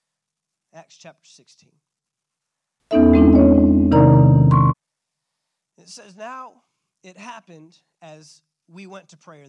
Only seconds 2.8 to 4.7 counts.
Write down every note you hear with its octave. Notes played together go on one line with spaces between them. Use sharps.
E2 B3 C#4 D#4 A4 E5
G#3 C4 D4 E4
C#5 D#5
C3 D#3 D#4 A#4 D5 A#5
C6 C#6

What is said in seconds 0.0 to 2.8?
Acts chapter 16.